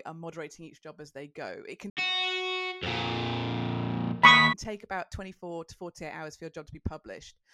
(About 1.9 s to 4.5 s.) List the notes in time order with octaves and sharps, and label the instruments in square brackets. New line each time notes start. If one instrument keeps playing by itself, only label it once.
[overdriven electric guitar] F#4
F2 A#2
[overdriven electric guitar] D#2 [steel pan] B5 C#6 D#6 [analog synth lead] B6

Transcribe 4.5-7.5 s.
take about 24 to 48 hours for your job to be published.